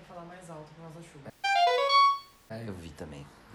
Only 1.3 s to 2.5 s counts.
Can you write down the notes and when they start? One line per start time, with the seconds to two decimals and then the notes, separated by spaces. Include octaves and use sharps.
1.44 G5
1.55 F5
1.66 B4
1.78 C#5
1.89 C#6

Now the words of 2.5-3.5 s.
É, eu vi também.